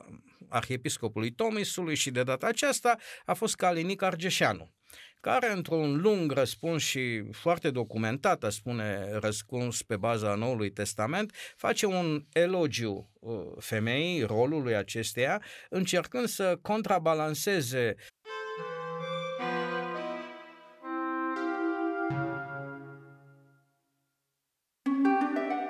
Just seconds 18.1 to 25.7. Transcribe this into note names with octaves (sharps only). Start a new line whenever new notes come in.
A4 C5
E3 C5
C5 D6
F3 B3 B4
E4 D#5
C4 E4
G4 F5
C#3
C#4
G4
D4
E5
F#5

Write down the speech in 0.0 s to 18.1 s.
arhiepiscopului Tomisului și de data aceasta a fost Calinic Argeșeanu care într-un lung răspuns și foarte documentat, spune răspuns pe baza Noului Testament, face un elogiu uh, femeii, rolului acesteia, încercând să contrabalanceze